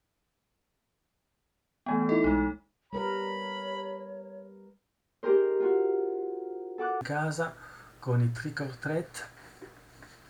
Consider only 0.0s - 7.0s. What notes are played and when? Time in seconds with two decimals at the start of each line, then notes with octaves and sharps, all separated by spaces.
1.86 E3 A3 B3 G5 G#5
2.09 D#4 E4 A4
2.24 B1 G#3 D#4
2.93 G3 A#4 B4 C#5 B5
5.23 D#4 G4 G#4 A#4 C5
5.60 F4 F#4
6.78 A4 F#5 D6 F#6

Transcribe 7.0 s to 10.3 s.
casa con i Trick or Threat